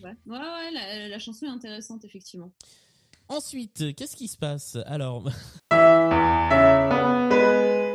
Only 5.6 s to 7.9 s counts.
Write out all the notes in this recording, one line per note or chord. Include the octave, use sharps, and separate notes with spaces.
E3 E5
E2
C#3 E5
B3
G#3 B4